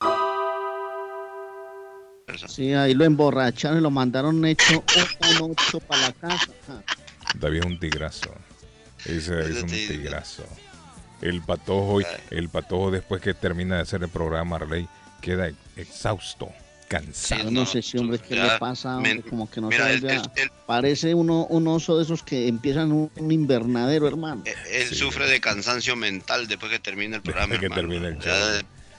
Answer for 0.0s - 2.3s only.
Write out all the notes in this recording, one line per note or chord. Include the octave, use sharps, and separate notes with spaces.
G4 E5 B5 D6 D#6